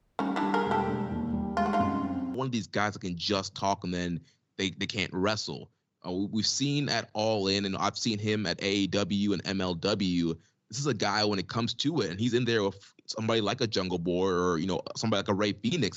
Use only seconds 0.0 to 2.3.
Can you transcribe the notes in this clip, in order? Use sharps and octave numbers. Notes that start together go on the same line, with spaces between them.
G3 C#4 D#4
D4 E4
G3
G#4 A#4
E1
G4 A4
E1
D#2
G3
G#3 F4
F#4
D#4 F4
F#2
C4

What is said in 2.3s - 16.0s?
one of these guys that can just talk and then they, they can't wrestle. Uh, we've seen at all in and i've seen him at aew and mlw this is a guy when it comes to it and he's in there with somebody like a jungle boy or you know somebody like a Rey Fenix